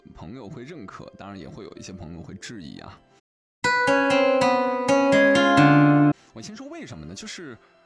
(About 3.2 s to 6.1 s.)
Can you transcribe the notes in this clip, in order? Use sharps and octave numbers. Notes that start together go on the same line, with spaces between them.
B4
C#4
C4
B3
C#4
G#3
F4
D3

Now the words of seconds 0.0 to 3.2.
朋友会认可，当然也会有一些朋友会质疑啊。